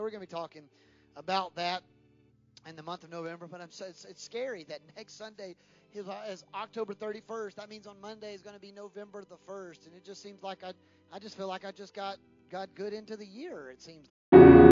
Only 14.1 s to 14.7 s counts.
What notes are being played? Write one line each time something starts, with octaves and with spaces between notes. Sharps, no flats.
E2 C#3 F3 F#4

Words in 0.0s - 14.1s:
we're going to be talking about that in the month of November. But I'm so, it's, it's scary that next Sunday is, is October 31st. That means on Monday is going to be November the 1st, and it just seems like I I just feel like I just got got good into the year. It seems